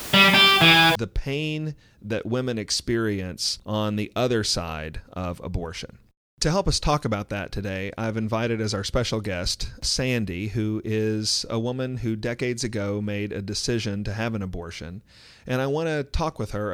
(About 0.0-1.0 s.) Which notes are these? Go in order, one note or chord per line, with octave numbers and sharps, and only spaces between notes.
G3
G4
E3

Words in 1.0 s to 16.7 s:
the pain that women experience on the other side of abortion. To help us talk about that today, I've invited as our special guest Sandy, who is a woman who decades ago made a decision to have an abortion. And I want to talk with her